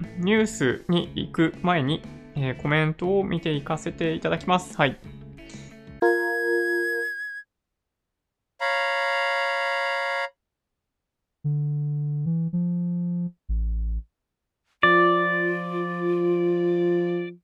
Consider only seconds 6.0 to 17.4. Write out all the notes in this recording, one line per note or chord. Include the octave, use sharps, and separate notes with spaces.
F4 A#4 G#6
C#5 F5 A#5 B5
D3
E3
F3
A1
F3 F4 D5